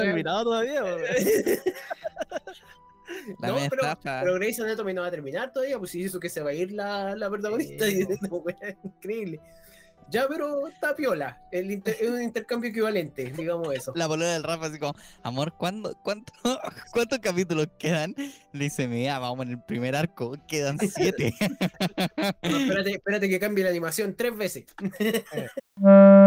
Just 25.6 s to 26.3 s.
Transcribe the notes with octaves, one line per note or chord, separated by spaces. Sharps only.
G3